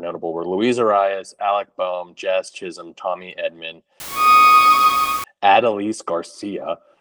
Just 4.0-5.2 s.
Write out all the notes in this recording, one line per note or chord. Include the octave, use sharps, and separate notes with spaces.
C#6 D#6